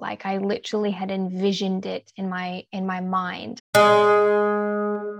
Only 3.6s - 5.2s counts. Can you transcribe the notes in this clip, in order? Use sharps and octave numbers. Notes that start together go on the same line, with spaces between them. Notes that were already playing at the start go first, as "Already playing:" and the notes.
G#3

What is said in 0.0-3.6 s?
like. I literally had envisioned it in my in my mind.